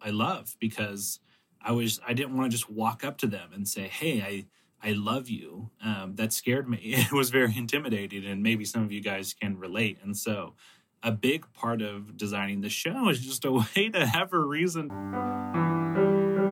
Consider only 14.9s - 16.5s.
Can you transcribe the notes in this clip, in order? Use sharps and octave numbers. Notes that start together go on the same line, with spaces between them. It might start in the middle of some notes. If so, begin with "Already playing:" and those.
Already playing: G2
B3
E3
G3
G3